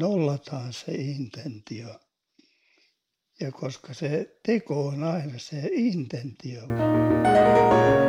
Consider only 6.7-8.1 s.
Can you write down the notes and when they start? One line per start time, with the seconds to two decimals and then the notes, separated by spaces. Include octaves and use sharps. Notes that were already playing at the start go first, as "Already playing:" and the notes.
Already playing: A#2
6.79 D#4
6.94 A#2
7.10 A#2
7.25 G#3 F#5
7.35 D#5
7.41 G#3 A#4
7.55 G#3 A#4
7.71 A#2 C#5
7.86 C#3